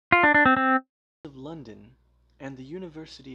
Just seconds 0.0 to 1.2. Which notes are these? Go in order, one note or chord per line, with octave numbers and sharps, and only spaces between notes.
F4
D4
D4
C4
C4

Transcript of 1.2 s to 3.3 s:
of London and the University